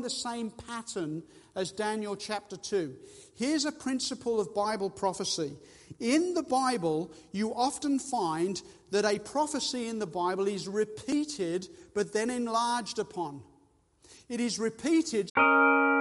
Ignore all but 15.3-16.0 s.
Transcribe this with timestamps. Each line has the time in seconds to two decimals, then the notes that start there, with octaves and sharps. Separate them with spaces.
15.37 C#4 A#4 D#5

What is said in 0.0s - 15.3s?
the same pattern as Daniel chapter 2. Here's a principle of Bible prophecy. In the Bible, you often find that a prophecy in the Bible is repeated but then enlarged upon. It is repeated